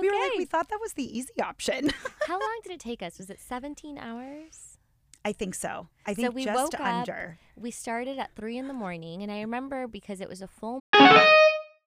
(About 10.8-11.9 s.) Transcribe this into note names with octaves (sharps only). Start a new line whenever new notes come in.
G#4
C#4
F#5
A4
D#5